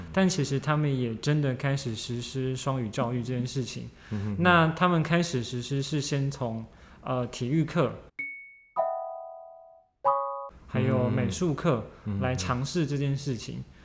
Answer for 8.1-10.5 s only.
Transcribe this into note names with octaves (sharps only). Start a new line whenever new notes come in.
C#7
D#5 E5 F#5 G5 B5 D#6
C#5 G#5 B5 C#6 D#6